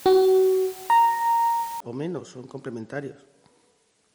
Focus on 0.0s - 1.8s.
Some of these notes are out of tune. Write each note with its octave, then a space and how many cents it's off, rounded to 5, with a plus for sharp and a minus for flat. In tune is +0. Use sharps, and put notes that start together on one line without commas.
F#4 +30
A#5 -5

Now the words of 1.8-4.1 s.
o menos, son complementarios.